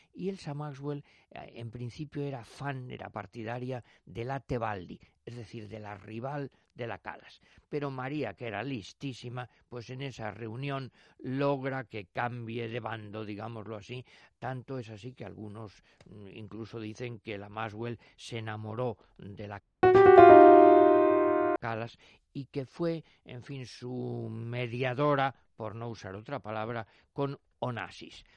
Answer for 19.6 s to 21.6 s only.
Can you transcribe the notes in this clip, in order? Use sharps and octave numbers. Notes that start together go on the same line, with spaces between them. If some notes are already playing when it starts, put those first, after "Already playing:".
F#4
G4
F#4
F4
D#4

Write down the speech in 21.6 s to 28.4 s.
Calas y que fue, en fin, su mediadora, por no usar otra palabra, con Onassis.